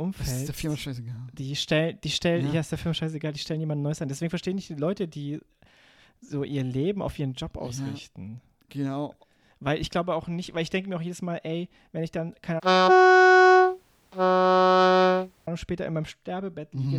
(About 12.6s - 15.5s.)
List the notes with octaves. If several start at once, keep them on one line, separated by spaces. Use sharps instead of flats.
F#3
F#4
F#3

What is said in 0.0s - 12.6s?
ist der umfällst, Firma scheißegal. die stellen, die stellen, Ja. ja. ist der Firma scheißegal, die stellen jemand Neues ein. Deswegen verstehen nicht die Leute, die so ihr Leben auf ihren Job ausrichten. Genau. Weil ich glaube auch nicht, weil ich denke mir auch jedes Mal, ey, wenn ich dann, keine